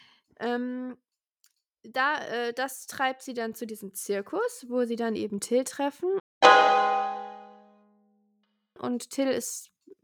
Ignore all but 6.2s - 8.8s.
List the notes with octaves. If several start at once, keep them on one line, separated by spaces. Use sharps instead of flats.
G#3 B4 G5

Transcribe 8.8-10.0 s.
und Till ist